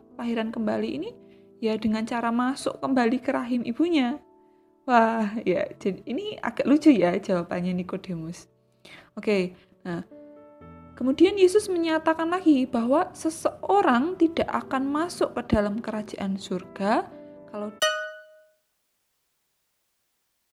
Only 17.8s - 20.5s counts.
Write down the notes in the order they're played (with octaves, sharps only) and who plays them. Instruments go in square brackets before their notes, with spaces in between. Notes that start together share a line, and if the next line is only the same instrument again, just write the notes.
[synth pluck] D#5 F#6